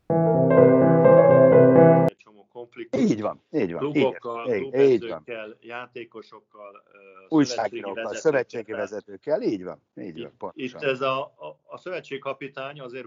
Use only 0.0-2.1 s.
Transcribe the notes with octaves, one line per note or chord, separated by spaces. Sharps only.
E3
A#4
C3
C5
C3 B4
E3
E3 C5
C#5
C3 C5
C3 B4
E3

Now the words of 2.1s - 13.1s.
egy csomó konfliktust. Így van, így van. Klubokkal, klubedzőkkel, játékosokkal, újságírókkal, szövetségi vezetőkkel, így van. Így van pontosan. Itt ez a, a, a szövetségkapitány azért